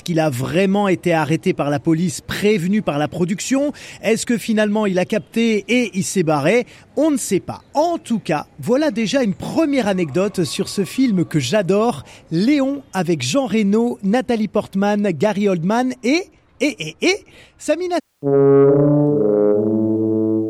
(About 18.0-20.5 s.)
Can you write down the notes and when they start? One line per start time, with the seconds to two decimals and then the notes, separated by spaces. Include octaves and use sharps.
18.24 C#3
18.67 D3
19.11 G#2
19.55 A2
19.99 A2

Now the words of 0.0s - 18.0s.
qu'il a vraiment été arrêté par la police, prévenu par la production? Est-ce que finalement il a capté et il s'est barré? On ne sait pas. En tout cas, voilà déjà une première anecdote sur ce film que j'adore, Léon avec Jean Reno, Nathalie Portman, Gary Oldman et et, et, et Samina